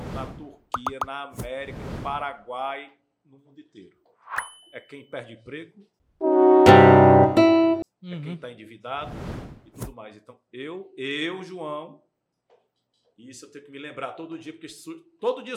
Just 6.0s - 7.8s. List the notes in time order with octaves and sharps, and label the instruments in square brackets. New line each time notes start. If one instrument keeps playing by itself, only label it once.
[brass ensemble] C#4 D#4 F#4
[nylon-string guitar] G2 C3 G3
E4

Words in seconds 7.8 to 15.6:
é quem Uhum. está endividado e tudo mais. Então, eu, eu, João, isso eu tenho que me lembrar todo dia, porque todo dia